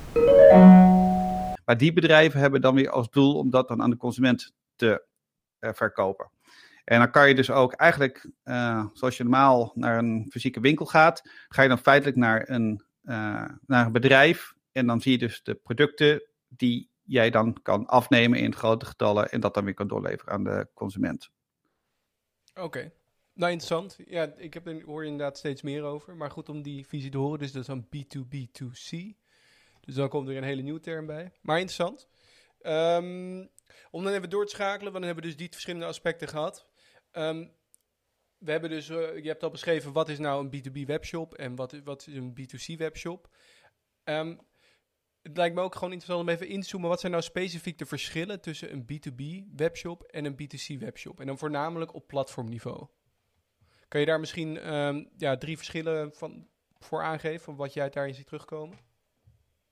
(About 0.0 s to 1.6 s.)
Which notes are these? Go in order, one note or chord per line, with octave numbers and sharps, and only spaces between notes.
A#4
C#5
D#5
F#3 F#5